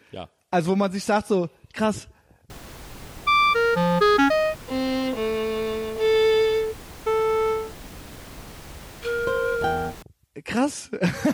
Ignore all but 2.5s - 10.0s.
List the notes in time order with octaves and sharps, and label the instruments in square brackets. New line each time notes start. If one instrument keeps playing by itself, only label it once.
[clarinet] D6
A#4
F3
G#4
C#4
D#5
[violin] C4
A3
A4
[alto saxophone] A4
[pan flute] A#4
[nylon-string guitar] C5
E2 G5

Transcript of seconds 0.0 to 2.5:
Ja. Also wo man sich sagt so, krass,